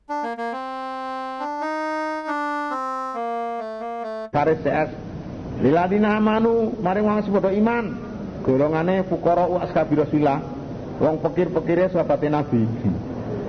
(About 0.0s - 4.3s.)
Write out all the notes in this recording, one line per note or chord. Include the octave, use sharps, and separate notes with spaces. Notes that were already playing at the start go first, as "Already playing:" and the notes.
D4
A#3
A#3
C4
D4
D#4
D4
C4
A#3
A3
A#3
A3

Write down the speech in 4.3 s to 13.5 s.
Haris CS Liladina amanu mari wong sepodo iman golongane fukara wa ashabi Rasulillah. Wong pikir-pikire sahabat Nabi.